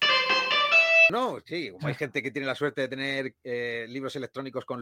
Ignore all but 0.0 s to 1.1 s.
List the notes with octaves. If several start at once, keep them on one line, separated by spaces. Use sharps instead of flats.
D5
C5
C5
D5
E5